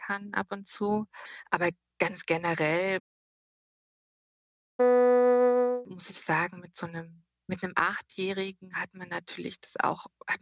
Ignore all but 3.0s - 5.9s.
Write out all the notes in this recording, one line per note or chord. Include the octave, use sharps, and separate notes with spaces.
B3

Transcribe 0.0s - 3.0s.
kann ab und zu. Aber ganz generell